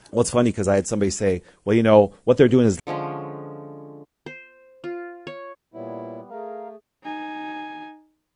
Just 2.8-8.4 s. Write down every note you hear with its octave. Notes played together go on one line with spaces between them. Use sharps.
D3 F3 G#3 C#4
C5
F4
C#5
A#2 G3 B3 E4 C#5
A3 G#4 A#4 F5
D#4 G#5